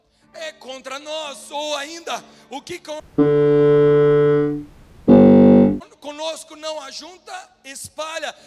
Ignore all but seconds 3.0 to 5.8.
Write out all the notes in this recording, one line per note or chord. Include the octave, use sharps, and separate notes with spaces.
D3
G1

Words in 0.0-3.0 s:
é contra nós, ou ainda, o que